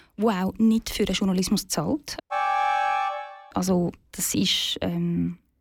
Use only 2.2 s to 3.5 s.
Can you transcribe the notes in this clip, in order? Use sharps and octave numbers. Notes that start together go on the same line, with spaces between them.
D5 G5 G#5 C#6 D6 E6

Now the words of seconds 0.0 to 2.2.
das auch nicht für den Journalismus zahlt.